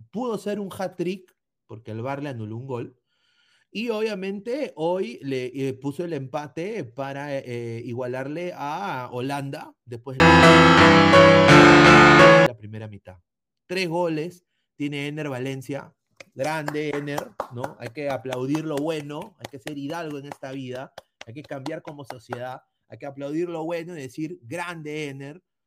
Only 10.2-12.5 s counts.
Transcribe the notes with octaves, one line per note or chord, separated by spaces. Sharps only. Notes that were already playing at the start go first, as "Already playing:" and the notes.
Already playing: F2 E3
F2 E3 E5
G2 E3
G2 E3 C#5
D2 D3 F3
D2 D3 F3
E3 C#5